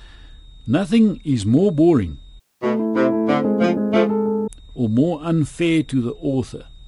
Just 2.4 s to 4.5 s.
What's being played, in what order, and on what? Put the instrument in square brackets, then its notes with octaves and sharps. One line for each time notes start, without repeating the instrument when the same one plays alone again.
[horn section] B2 [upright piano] A3
[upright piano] E4
[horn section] C3 [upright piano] E4
[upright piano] A3
[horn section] D3 [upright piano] C4
[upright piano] G#3
[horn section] F3 [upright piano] G#3
[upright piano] G#3
[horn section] F3 A3 [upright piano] G#3
[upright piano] A4
A4